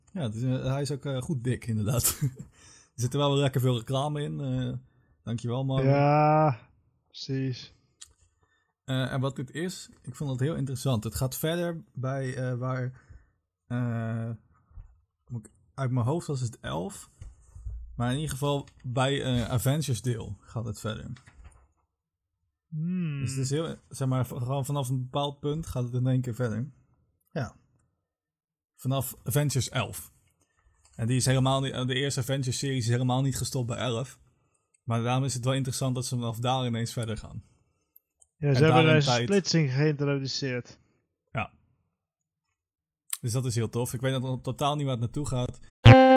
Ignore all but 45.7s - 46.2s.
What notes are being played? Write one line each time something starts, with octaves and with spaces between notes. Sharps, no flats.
A#2 C4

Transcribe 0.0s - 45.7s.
Ja, hij is ook uh, goed dik, inderdaad. er zit er wel lekker veel reclame in. Uh, dankjewel, man. Ja, precies. Uh, en wat dit is, ik vond het heel interessant. Het gaat verder bij waar. uit mijn hoofd was het 11. Maar in ieder geval bij Avengers deel gaat het verder. Hmm. Dus het is heel, zeg maar, gewoon vanaf een bepaald punt gaat het in één keer verder. Ja vanaf Avengers 11. En die is helemaal niet, de eerste Avengers-serie is helemaal niet gestopt bij 11. Maar daarom is het wel interessant dat ze vanaf daar ineens verder gaan. Ja, ze hebben een tijd... splitsing geïntroduceerd. Ja. Dus dat is heel tof. Ik weet nog totaal niet waar het naartoe gaat.